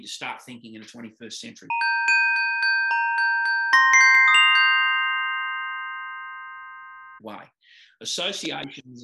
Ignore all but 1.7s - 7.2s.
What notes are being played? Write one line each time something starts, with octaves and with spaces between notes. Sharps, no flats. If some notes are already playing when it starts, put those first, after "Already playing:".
Already playing: A#5 D#7
G6
G6 D#7
G6
G6
A#5
G6
G6
C6 A#6
C7
G6
C7
D#6
F7
G6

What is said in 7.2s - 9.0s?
way. Associations